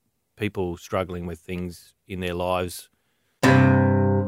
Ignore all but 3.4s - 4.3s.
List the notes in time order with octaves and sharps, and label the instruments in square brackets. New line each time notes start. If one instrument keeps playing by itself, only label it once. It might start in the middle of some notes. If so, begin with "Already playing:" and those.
[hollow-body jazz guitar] G2 C3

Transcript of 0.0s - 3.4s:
people struggling with things in their lives